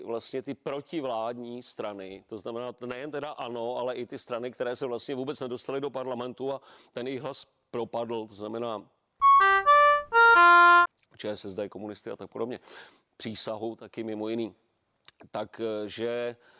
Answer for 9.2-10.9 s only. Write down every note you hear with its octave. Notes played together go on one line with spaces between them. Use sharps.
C#6
G4
D5
A#4
F4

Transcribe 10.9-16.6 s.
ČSSD, komunisty a tak podobně, přísahou taky mimo jiný, takže